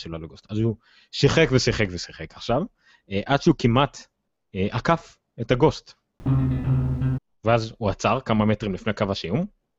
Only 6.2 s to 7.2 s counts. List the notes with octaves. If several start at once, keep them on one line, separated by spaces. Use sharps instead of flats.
D2 C3 C#4
C4
B3
D2 C3
C3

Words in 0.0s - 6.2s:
שלו ל ghost. אז הוא שיחק ושיחק ושיחק עכשיו, אה, עד שהוא כמעט אה, עקף את ה ghost.